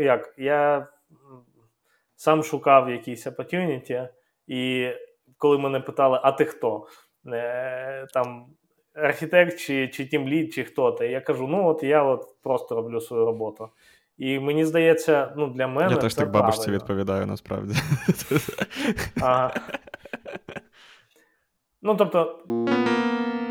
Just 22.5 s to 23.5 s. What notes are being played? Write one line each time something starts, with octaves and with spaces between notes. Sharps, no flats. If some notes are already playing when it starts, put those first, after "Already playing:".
Already playing: A#2
C#4
B3
A#3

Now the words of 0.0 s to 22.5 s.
як. Я сам шукав якісь opportunity, і коли мене питали, а ти хто? Е, там архітект чи чи тімлід, чи хто то. Я кажу: ну от я от просто роблю свою роботу. І мені здається, ну для мене. Я теж так бабушці відповідаю насправді. Ага. Ну, тобто,